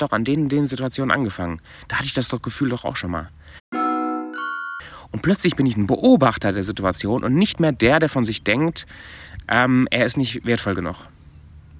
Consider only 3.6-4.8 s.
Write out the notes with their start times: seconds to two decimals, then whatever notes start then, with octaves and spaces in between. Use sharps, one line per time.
3.72 B3 D#4 F#4 B4 F#5 E6
4.34 C#6 F6 F#6